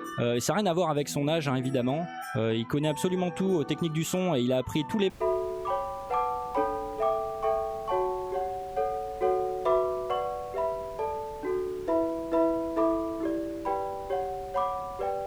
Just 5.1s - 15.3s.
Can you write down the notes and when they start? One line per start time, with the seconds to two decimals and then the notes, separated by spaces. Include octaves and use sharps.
5.20 F#4 A4 E5 B5
5.65 C#5 G5 B5 D6
6.10 B4 F#5 A5 D6
6.55 D4 A4 C#5 G5 B5
6.98 A4 E5 G5 D6
7.43 A4 E5 G5 C#6
7.88 F#4 C#5 F#5 A5 C#6
8.32 G4 C#5 F#5
8.76 A4 C#5 F#5
9.21 F#4 A4 C#5 F#5
9.65 F#4 B4 E5 B5 D6
10.10 B4 D5 F#5 C#6
10.54 G4 B4 E5 B5
10.99 A4 D5 A5
11.43 D4 F#4 A4
11.87 E4 B4 E5 B5
12.32 E4 B4 E5 B5
12.76 E4 A4 E5 B5 D6
13.20 E4 G4 D5
13.65 G4 B4 D5 G5 B5
14.10 G4 C#5 F#5
14.54 C#5 F#5 B5 D6
14.99 G4 B4 D5 G5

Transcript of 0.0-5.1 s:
Euh, et ça n'a rien à voir avec son âge, hein, évidemment. Euh, il connaît absolument tout aux techniques du son et il a appris tous les